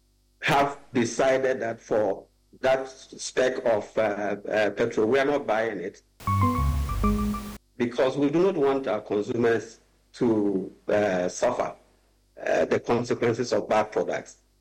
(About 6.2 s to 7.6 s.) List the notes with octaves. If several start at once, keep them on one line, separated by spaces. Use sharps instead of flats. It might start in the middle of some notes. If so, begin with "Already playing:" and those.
G2 C#6
B3 C6
C#2 C#6
C#2
G1 D6
G#3 D6
A1 D6
D6